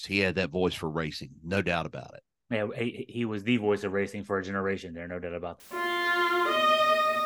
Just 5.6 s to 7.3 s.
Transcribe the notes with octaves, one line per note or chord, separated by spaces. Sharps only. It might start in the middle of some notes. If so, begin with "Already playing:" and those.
F4
D#5